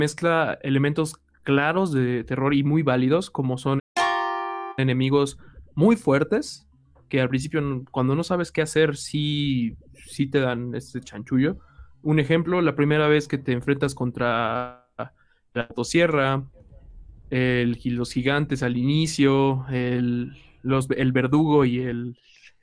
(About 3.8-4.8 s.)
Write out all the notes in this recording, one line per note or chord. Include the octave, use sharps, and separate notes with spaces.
F4 G4 A#5 C#6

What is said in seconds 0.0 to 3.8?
mezcla elementos claros de terror y muy válidos como son